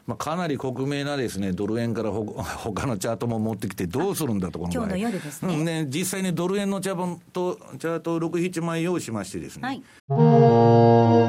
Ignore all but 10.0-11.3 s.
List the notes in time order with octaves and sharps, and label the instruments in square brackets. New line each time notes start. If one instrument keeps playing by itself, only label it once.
[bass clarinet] C#3
[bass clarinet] D#3 [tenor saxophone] A#3
[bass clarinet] C#3
A#2
A2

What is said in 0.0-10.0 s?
まあ、かなり克明なですね、ドル円からほ 他のチャートも持ってきて、どうするんだと、今日の夜ですね。うんね、実際にドル円のチャートチャートを6、7枚用意しましてですね、はい